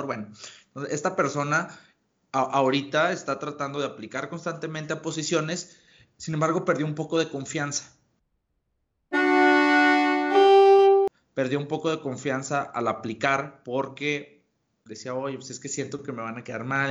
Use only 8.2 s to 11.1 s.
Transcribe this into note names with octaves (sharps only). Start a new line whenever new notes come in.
D4 F#4
G4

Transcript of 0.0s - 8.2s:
Bueno, esta persona ahorita está tratando de aplicar constantemente a posiciones, sin embargo perdió un poco de confianza.